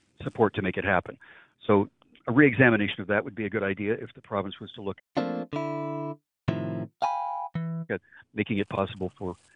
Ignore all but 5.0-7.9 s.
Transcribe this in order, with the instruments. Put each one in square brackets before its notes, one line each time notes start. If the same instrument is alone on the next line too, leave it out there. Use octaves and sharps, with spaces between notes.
[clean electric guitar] F3 A3 A#3 C4 D4 F4
D3 E4
A2 C3 D#3 F3 E4
F5 G5 G#5 A#5 B5
E3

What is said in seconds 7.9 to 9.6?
at making it possible for